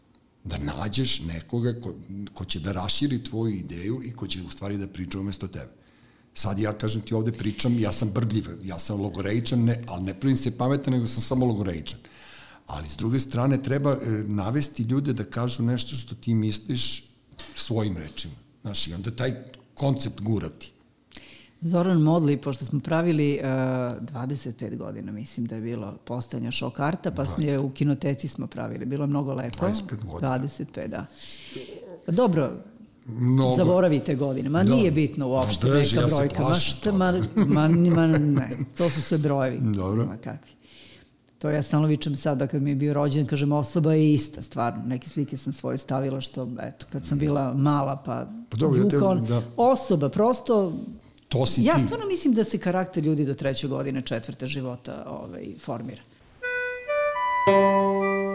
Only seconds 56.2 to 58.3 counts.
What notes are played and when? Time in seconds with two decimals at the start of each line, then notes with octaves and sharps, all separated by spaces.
56.43 B4
56.88 D5
57.16 B5
57.47 G3
58.01 G4